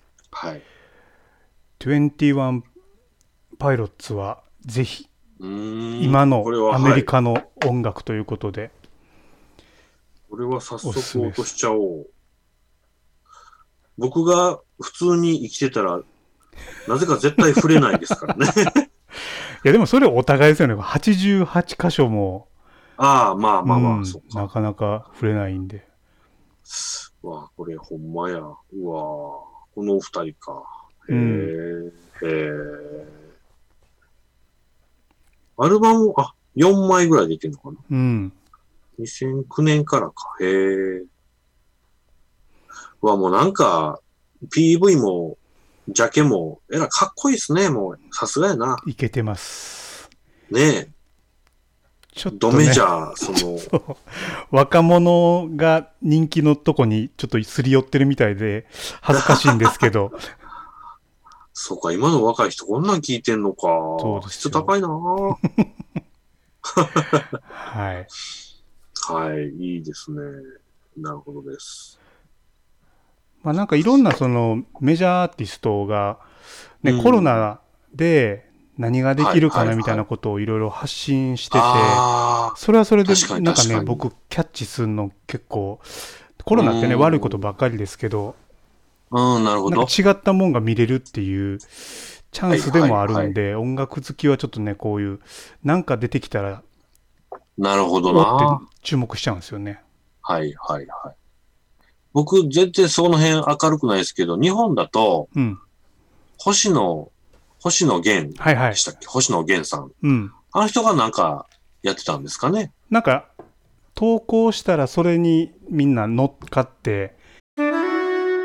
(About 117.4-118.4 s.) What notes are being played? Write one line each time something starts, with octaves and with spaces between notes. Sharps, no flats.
D4
E4
F#4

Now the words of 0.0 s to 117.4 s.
はい。21パイロッツはぜひ今のアメリカの音楽ということで、これは早速落としちゃおう。僕が普通に生きてたら、なぜか絶対触れないですからね。いやでもそれお互いですよね88箇所も、ああ、まあまあまあ、うんそっか。なかなか触れないんでうわこれほんまや。うわこのお二人か。へえ、うんへえ。アルバム、あ、4枚ぐらい出てるのかな？うん。2009年からか。へえ。うわ、もうなんか、PV も、ジャケも、えら、かっこいいですね、もう。さすがやな。いけてます。ねえ。ちょっとねドメジ、ャー、その、若者が人気のとこにちょっとすり寄ってるみたいで恥ずかしいんですけど、そうか、今の若い人こんなん聞いてんのか。そう質高いなははい。い、いいですね。なるほどです。まあなんかいろんなそのメジャーアーティストが、ねうんコロナで何ができるかなみたいなことをいろいろ発信してて、それはそれでなんかね僕キャッチするの結構コロナってねうん悪いことばっかりですけどうん、なるほど。違ったもんが見れるっていうチャンスでもあるんで、音楽好きはちょっとねこういうなんか出てきたらなるほどおなっ。て注目しちゃうんですよね。はい、はい、はい。僕、全然その辺明るくないですけど、日本だと、うん。星野、星野源はいはいで。したっけ、星野源さん。うん。あの人がなんかやってたんですかねなんか投稿したらそれにみんな乗っかって